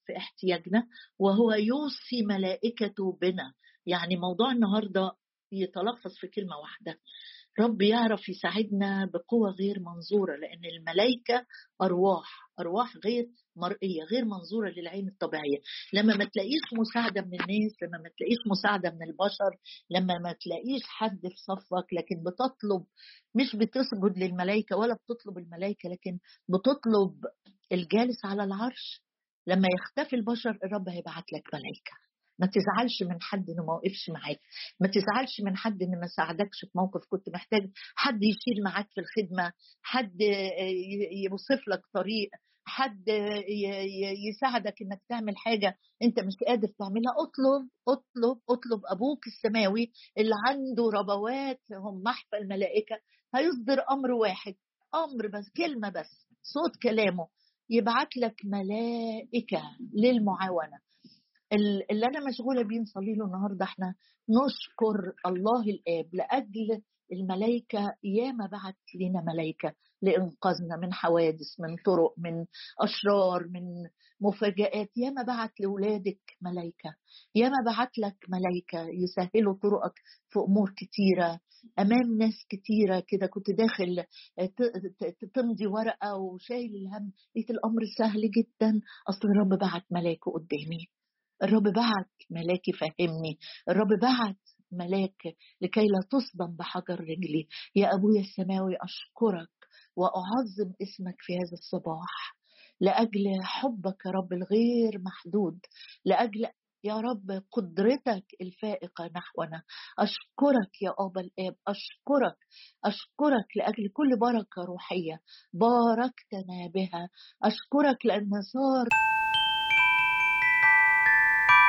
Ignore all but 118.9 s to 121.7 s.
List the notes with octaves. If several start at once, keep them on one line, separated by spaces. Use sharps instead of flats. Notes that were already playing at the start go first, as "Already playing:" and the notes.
A5 G6 E7
G7
D7
B5 G6 E7
E7
D7
B6
A5 D6 G6 B6
A6
B5 D6 G6 D7